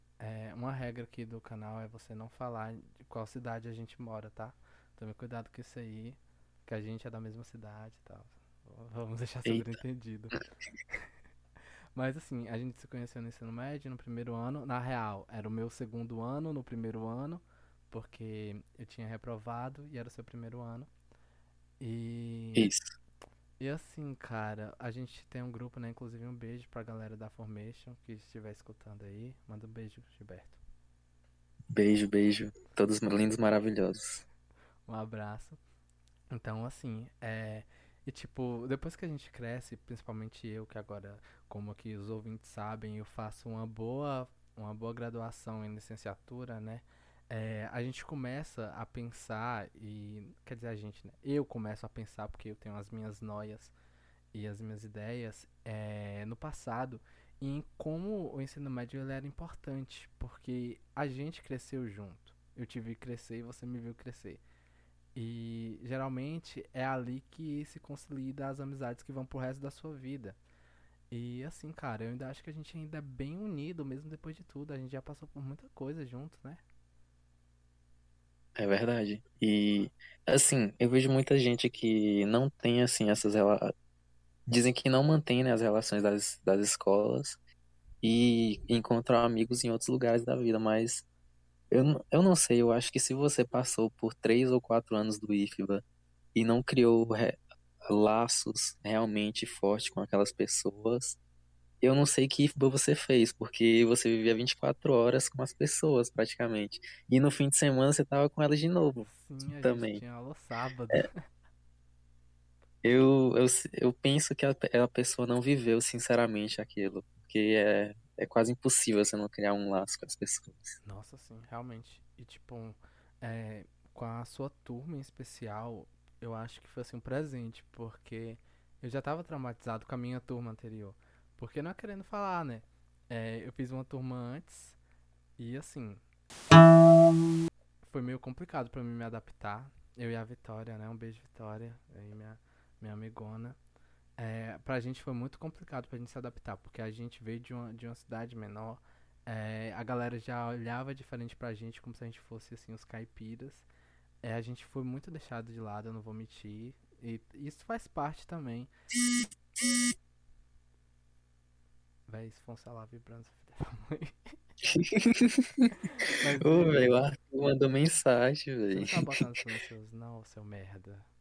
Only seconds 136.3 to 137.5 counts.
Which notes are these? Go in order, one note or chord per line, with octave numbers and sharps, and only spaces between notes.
E3 E5